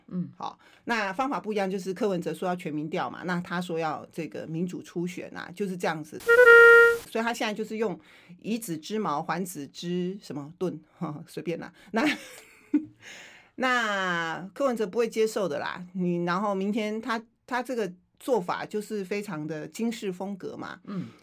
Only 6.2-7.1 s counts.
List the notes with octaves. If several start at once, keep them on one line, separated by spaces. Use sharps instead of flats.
A#4
B4
A#4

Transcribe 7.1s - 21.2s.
所以他现在就是用以子之矛还子之什么盾，随便啦。那。那柯文哲不会接受的啦，你然后明天他他这个做法就是非常的金氏风格嘛，嗯，